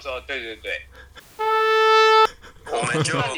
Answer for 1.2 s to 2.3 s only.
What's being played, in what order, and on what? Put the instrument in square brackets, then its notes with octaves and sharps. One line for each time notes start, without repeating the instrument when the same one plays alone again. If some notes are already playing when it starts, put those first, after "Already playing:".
[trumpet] A4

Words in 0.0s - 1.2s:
我说对对对，